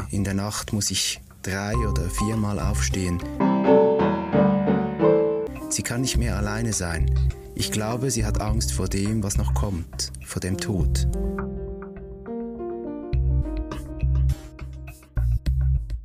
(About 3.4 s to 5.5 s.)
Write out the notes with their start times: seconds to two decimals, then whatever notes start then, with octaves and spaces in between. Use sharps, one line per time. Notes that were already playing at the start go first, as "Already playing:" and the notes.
Already playing: C3 E3 G3 C4 E4
3.64 C3 F#3 A3 D4 A4
3.99 E2 B2 F#3
4.32 D2 D3 G3
4.66 D2 D3 F#3
4.99 E3 A3 D4 A4 C5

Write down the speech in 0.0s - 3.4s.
In der Nacht muss ich drei oder viermal aufstehen.